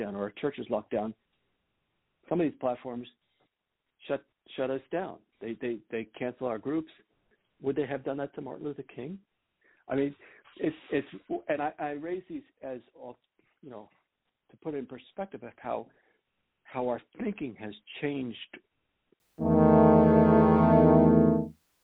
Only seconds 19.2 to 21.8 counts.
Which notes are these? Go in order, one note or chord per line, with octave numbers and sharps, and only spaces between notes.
E2 D#3 A3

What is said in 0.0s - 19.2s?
down or our churches locked down, some of these platforms shut shut us down. They they they cancel our groups. Would they have done that to Martin Luther King? I mean, it's it's and I, I raise these as you know to put in perspective of how how our thinking has changed